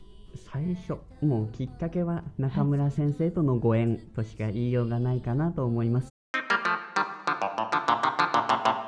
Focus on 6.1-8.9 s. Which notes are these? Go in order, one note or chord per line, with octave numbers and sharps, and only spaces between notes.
C4 D#4
G3 A#3
F3 A3
D#3 G3
D3 F3
G2
A2
D3 F3
A#2 D3
C3 D#3
D3 F3
A#2 D3
A2 C3
A2 C3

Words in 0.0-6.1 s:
最初もうきっかけは中村先生とのご縁としか言いようがないかなと思います。